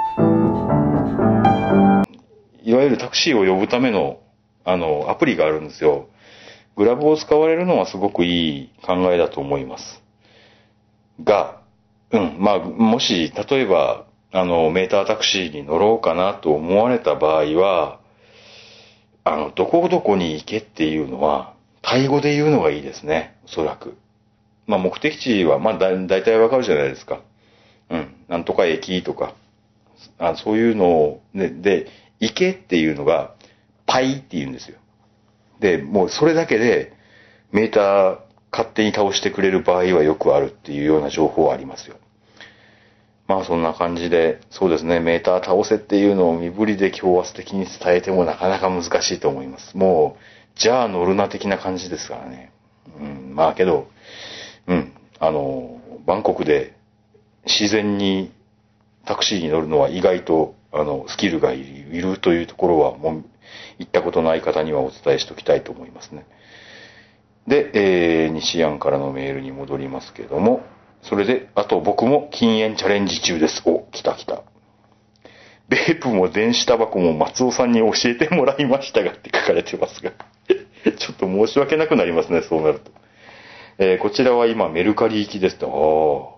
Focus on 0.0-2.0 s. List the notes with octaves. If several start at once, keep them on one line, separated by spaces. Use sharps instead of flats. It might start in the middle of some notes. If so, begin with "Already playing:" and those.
Already playing: A5
A2 E3 G3
E1
D2 D3
A1
A2 G3
G1 G5
G2 G3